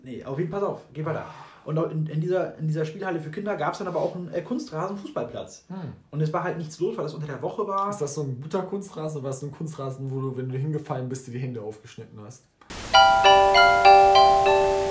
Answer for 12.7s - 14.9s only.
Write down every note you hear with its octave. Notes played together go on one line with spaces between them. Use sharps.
E5 G5 B5 F6
G4 D5 G5 B5
F5 B5 F6
G4 D5 G5
E5 G5 C6
G4 D5 A5